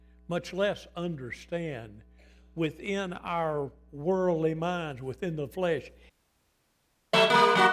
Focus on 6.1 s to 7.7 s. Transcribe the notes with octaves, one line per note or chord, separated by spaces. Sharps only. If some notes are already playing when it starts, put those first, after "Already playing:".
F#3 A3 E5
G3 A#3
F#3 A#3 F#4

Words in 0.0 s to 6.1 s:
much less understand within our worldly minds, within the flesh.